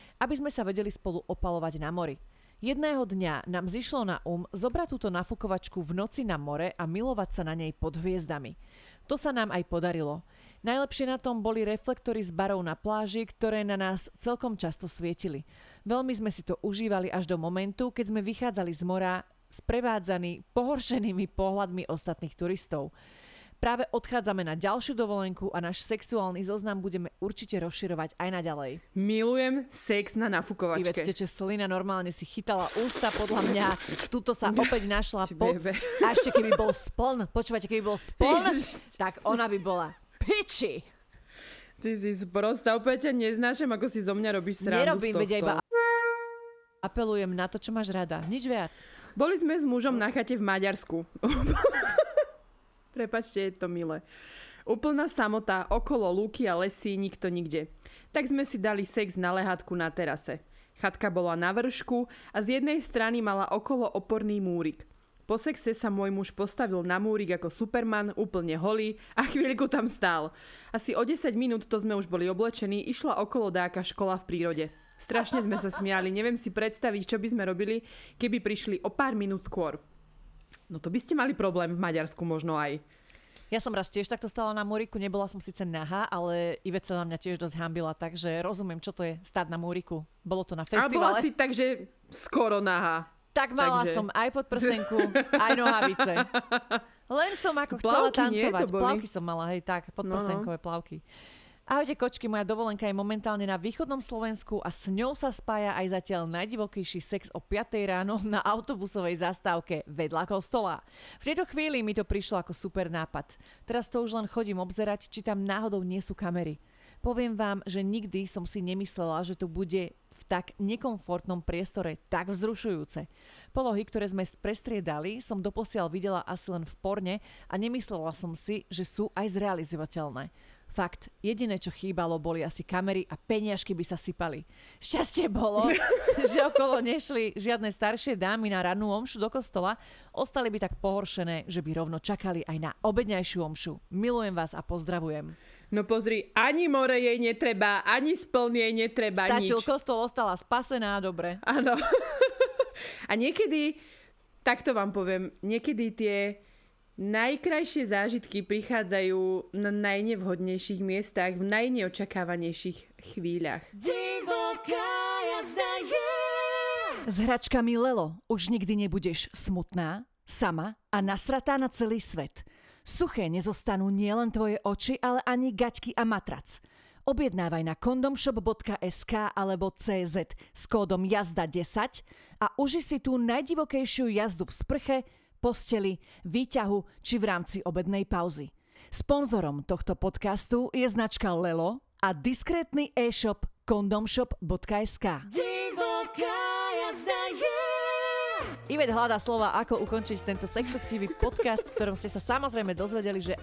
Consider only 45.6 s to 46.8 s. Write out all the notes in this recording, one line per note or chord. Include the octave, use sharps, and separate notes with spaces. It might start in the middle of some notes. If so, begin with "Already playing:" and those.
A#4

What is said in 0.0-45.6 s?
aby sme sa vedeli spolu opalovať na mori. Jedného dňa nám zišlo na um zobrať túto nafukovačku v noci na more a milovať sa na nej pod hviezdami. To sa nám aj podarilo. Najlepšie na tom boli reflektory z barov na pláži, ktoré na nás celkom často svietili. Veľmi sme si to užívali až do momentu, keď sme vychádzali z mora sprevádzaní pohoršenými pohľadmi ostatných turistov. Práve odchádzame na ďalšiu dovolenku a náš sexuálny zoznam budeme určite rozširovať aj naďalej. Milujem sex na nafukovačke. Ivet teče slina, normálne si chytala ústa, podľa mňa. Tuto sa opäť našla pod... A ešte keby bol spln, počúvate, keby bol spln, tak ona by bola piči. Ty si sprosta, opäť ťa neznášam, ako si zo mňa robíš srandu Nerobím, veď iba